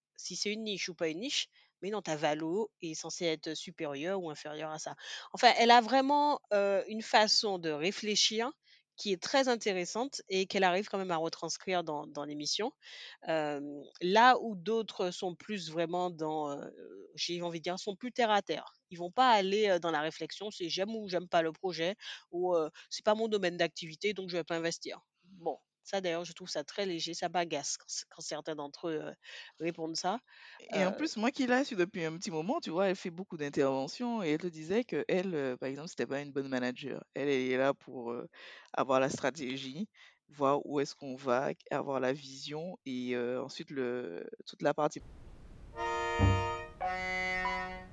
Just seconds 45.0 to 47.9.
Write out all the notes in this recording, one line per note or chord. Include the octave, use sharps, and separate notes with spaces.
F4 A#4 D#5
C#2 G2
F#3 C#5 F#5
B5